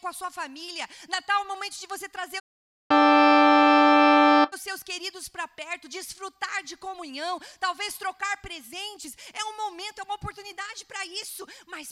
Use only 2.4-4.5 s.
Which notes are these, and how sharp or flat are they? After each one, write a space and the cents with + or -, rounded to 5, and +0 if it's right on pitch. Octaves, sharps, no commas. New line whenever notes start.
D4 +5 G5 +0 E6 +10